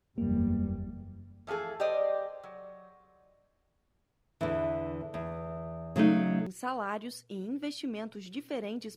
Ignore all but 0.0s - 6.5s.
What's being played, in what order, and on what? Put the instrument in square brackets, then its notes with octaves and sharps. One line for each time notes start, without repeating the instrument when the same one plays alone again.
[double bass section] F#1 E2 G3 [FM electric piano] A#3
[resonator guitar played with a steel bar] E3 F3 A3 G#4 A4
G4 C5 D5 D#5
F#3
[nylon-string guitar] E2 D3 E3
E2
C#3 F#3 A3 D#4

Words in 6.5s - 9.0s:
em salários e investimentos diferentes